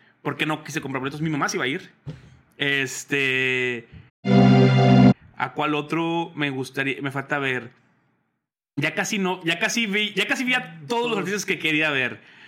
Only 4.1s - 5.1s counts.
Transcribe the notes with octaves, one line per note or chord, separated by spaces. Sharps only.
C3 G3 B3 F5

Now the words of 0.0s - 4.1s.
porque no quise comprar boletos. Mi mamá sí va a ir. Este.